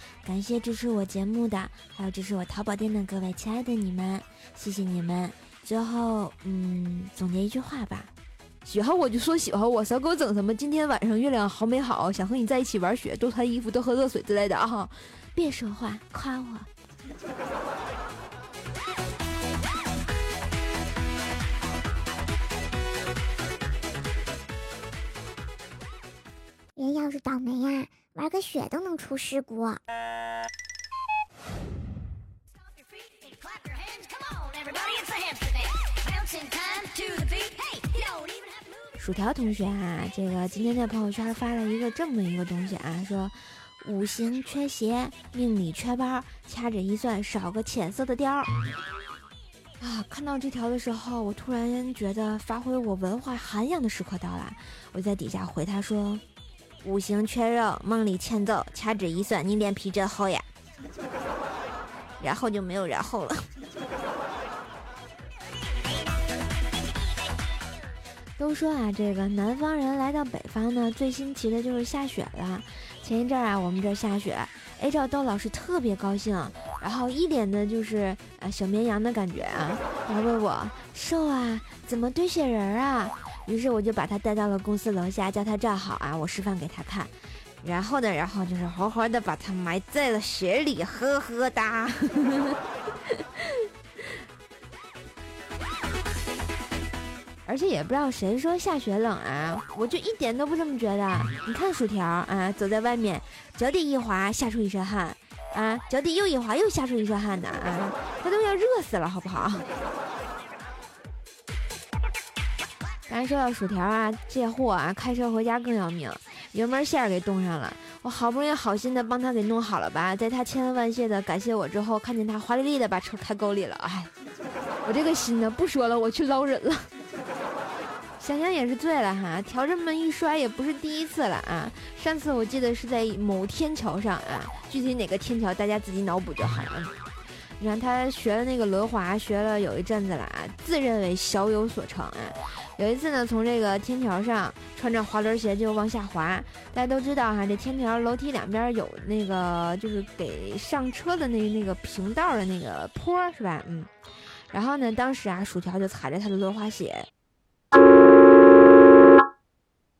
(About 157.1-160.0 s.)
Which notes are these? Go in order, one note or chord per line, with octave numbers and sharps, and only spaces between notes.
C#4 F4 F#4 A4 A#4 C#5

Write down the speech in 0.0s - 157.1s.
感谢支持我节目的，还有支持我淘宝店的各位亲爱的你们，谢谢你们。最后，嗯，总结一句话吧，喜欢我就说喜欢我，少给我整什么今天晚上月亮好美好，想和你在一起玩雪，多穿衣服，多喝热水之类的啊！别说话，夸我。人要是倒霉呀，玩个雪都能出事故。薯条同学啊，这个今天在朋友圈发了一个这么一个东西啊，说五行缺鞋，命里缺包，掐指一算少个浅色的貂啊！看到这条的时候，我突然觉得发挥我文化涵养的时刻到了，我在底下回他说：五行缺肉，梦里欠揍，掐指一算，你脸皮真厚呀！然后就没有然后了。都说啊，这个南方人来到北方呢，最新奇的就是下雪了。前一阵儿啊，我们这下雪，A 照豆老师特别高兴，然后一脸的就是啊小绵羊的感觉啊，然后问我瘦啊，怎么堆雪人啊？于是我就把他带到了公司楼下，叫他站好啊，我示范给他看。然后呢，然后就是活活的把他埋在了雪里，呵呵哒。而且也不知道谁说下雪冷啊，我就一点都不这么觉得。你看薯条啊，走在外面，脚底一滑，吓出一身汗啊，脚底又一滑，又吓出一身汗呢啊，他都要热死了，好不好？刚说到薯条啊，这货啊，开车回家更要命，油门线给冻上了。我好不容易好心的帮他给弄好了吧，在他千恩万谢的感谢我之后，看见他华丽丽的把车开沟里了，哎，我这个心呢，不说了，我去捞人了。想想也是醉了哈，条这么一摔也不是第一次了啊。上次我记得是在某天桥上啊，具体哪个天桥大家自己脑补就好了。你看他学了那个轮滑，学了有一阵子了啊，自认为小有所成啊。有一次呢，从这个天桥上穿着滑轮鞋就往下滑。大家都知道哈，这天桥楼梯两边有那个就是给上车的那那个平道的那个坡是吧？嗯。然后呢，当时啊，薯条就踩着他的轮滑鞋，